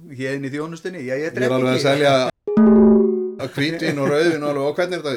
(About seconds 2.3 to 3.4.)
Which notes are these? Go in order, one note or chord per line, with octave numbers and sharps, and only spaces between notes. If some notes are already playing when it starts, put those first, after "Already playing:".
G#4
A3
G4
F#4